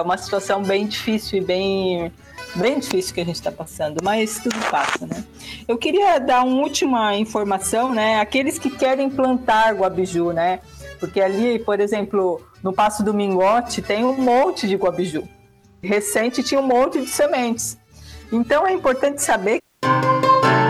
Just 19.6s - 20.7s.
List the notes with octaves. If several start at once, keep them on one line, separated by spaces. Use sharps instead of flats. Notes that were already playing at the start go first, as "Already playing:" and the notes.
C3 D#3 C5
C5
C5
C3 D#3 F#3 A3 A4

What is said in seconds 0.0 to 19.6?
uma situação bem difícil e bem, bem difícil que a gente está passando, mas tudo passa, né? Eu queria dar uma última informação, né? Aqueles que querem plantar guabiju, né? Porque ali, por exemplo, no Passo do Mingote tem um monte de guabiju. Recente tinha um monte de sementes. Então é importante saber